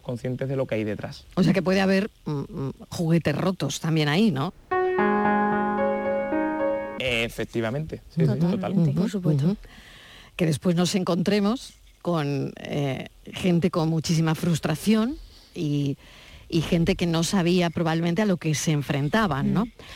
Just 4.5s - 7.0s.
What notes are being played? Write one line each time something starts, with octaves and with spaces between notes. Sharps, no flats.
F#4
G#3
G#3
G#3
C#5
C#5
D#4
C#5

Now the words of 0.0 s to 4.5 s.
conscientes de lo que hay detrás. O sea que puede haber mm, mm, juguetes rotos también ahí, ¿no?